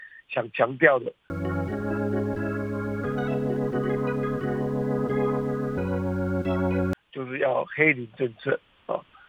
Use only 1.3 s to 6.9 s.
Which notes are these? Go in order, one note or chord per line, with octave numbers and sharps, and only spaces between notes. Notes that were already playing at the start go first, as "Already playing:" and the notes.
Already playing: F#2 E3 C#4
F#4
G#2 G#3 C#4 F#4
E4
F#4
G#2 G#3 C#4 E4
C#3 G#3 B3 G#4
F#5
E5
F#4
C#3 G#3 B3 F#4
F#4
G#4
B4
G#4
C#3 G#3 B3 F#4
C#3 G#3 B3 G#4
F#2 F#3 C#4 B4
F#2 F#3 C#4 E5
B4